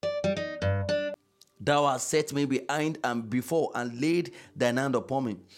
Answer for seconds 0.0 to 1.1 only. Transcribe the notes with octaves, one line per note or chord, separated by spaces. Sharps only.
D5
G3
D#4
G2
D4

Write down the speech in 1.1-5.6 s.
Thou hast set me behind and before and laid thine hand upon me.